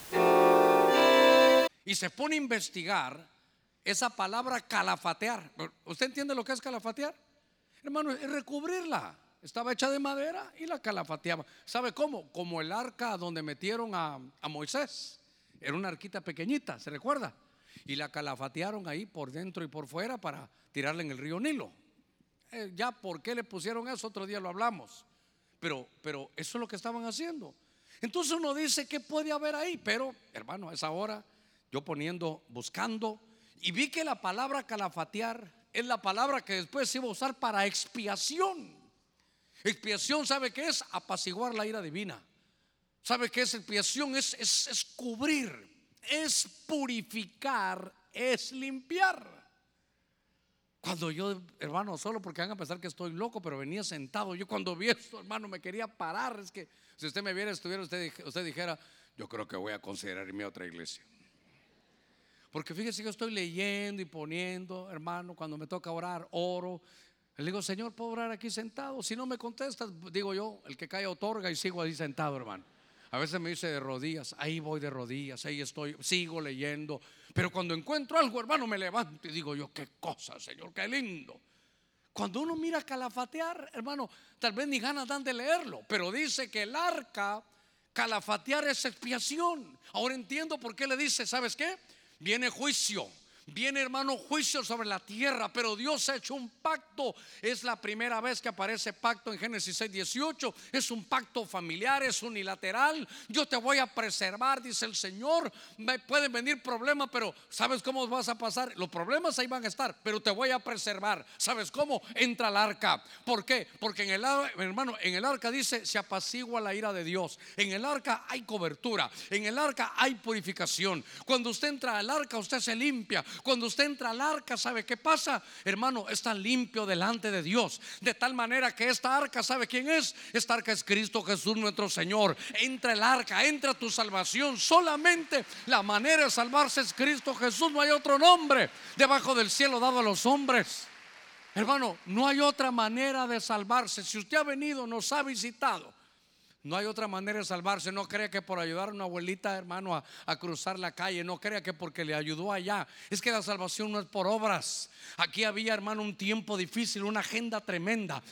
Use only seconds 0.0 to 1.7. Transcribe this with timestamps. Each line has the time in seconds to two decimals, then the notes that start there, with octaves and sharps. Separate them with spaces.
0.13 F3 A3 D4 F#4 G4 A#4
0.90 C4 E4 C5 D5